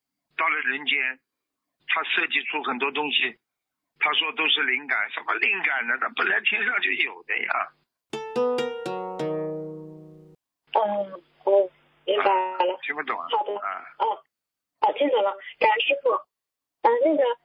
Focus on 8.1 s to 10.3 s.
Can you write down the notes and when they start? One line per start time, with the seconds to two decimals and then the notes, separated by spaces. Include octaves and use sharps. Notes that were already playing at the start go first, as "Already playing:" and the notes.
8.13 A4
8.36 B3
8.58 A#4
8.86 F#3
9.19 D#3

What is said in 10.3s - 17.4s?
哦哦，明白了。听不懂啊？好的啊，哦，好，听懂了，感恩师傅。呃，那个